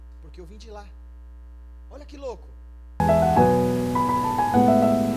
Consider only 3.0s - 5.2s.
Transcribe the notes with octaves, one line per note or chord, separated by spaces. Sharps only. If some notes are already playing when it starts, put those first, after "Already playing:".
Already playing: E2 G#3 B4 G#5 A5
E5
F#5
B2 F#3 B3 G#5
B5
B5
A5
G#5
A2 G#3 B3 F#5
E5
E5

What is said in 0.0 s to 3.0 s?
porque eu vim de lá. Olha que louco.